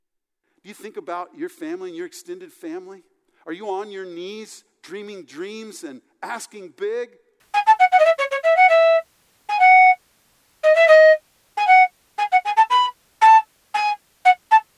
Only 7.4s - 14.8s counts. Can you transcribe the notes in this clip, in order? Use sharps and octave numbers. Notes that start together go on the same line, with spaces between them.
G#5
A5
F#5
F#5
D#5
E5
C#5
C#5
E5
F#5
E5
G#5
F#5
D#5
E5
D#5
G#5
F#5
G#5
F#5
G#5
A5
B5
A5
G#5
F#5
A5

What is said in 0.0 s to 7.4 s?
Do you think about your family and your extended family? Are you on your knees dreaming dreams and asking big?